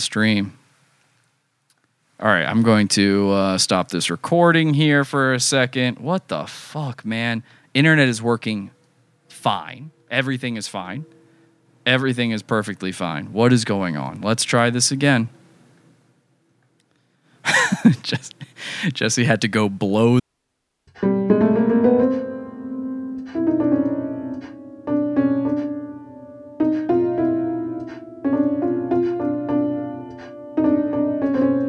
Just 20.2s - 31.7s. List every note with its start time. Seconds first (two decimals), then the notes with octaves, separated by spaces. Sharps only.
21.03 G3
21.30 G#3
21.41 A3
21.56 A#3
21.70 A#3
21.84 B3
21.99 C4
23.35 E4
23.47 D#4
23.60 D4
23.72 C#4
24.87 D4
25.16 C#4
25.45 D4
26.60 D#4
26.89 F4
27.18 E4
28.24 C#4
28.33 D4
28.62 F4
28.91 F4
29.20 D4
29.49 D4
30.57 D#4
30.64 D4
30.93 D4
31.22 C#4
31.34 C4
31.42 C#4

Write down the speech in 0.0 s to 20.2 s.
stream. All right, I'm going to uh, stop this recording here for a second. What the fuck, man? Internet is working fine. Everything is fine. Everything is perfectly fine. What is going on? Let's try this again. Jesse, Jesse had to go blow